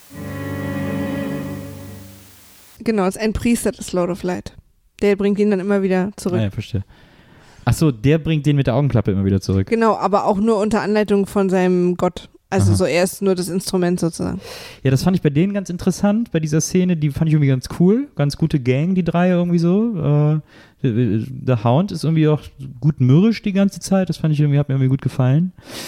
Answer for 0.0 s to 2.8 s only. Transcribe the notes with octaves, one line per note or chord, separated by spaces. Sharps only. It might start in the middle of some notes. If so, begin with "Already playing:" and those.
D2 G2 D3 C#4